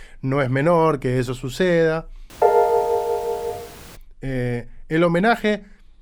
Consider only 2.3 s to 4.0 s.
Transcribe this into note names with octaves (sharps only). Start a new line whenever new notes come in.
G#4 A#4 D#5 F5 A5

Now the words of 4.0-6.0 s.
Eh, el homenaje,